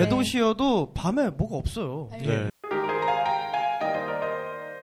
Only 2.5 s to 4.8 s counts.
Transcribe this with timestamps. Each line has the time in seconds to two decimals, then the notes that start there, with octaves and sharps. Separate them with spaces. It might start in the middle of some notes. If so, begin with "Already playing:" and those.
2.64 G#4
2.71 D#3 G#3 G4 A#4
2.84 A#4
2.89 G#4 C5
3.02 A#5
3.08 F5 G#5
3.26 G5 A#5
3.53 F5 G#5
3.81 D#3 G3 A#3 D#5 G5
3.94 C5 D#5
4.08 A#4 D5
4.22 C5 D#5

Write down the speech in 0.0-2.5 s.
대도시여도 밤에 뭐가 없어요. 네. 네, 네.